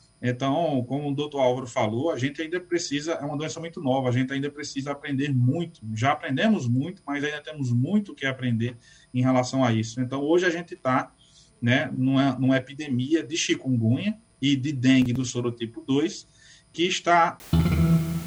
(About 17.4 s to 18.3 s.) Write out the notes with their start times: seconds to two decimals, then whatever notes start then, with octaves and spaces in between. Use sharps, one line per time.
17.53 E2
17.59 C3
17.65 F3
17.71 D#3
17.78 E3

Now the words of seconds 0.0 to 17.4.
Então, como o doutor Álvaro falou, a gente ainda precisa, é uma doença muito nova, a gente ainda precisa aprender muito. Já aprendemos muito, mas ainda temos muito que aprender em relação a isso. Então, hoje a gente está né, numa, numa epidemia de chikungunya e de dengue do sorotipo 2, que está